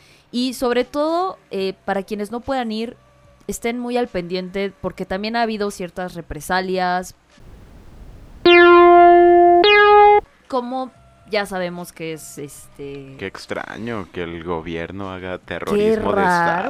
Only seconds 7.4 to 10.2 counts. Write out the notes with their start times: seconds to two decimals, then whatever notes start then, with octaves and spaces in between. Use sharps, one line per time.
8.46 F4
9.64 G#4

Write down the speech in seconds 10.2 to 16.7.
como ya sabemos que es este Qué extraño que el gobierno haga qué terrorismo de raro